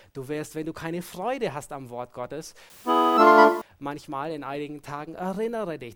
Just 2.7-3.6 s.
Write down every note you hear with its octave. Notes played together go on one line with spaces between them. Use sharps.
B3 E4 G#4
A3 D4 F4 E6
C6
B5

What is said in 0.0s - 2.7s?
Du wirst, wenn du keine Freude hast am Wort Gottes,